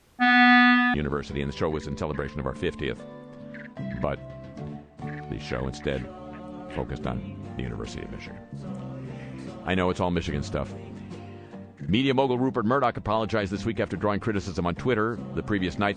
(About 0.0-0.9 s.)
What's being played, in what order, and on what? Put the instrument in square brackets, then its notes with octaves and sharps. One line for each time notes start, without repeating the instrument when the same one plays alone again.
[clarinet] B3